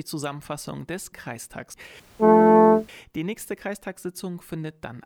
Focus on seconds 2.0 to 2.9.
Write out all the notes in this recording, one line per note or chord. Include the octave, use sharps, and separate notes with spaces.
G2 F3 A3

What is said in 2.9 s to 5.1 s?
Die nächste Kreistagssitzung findet dann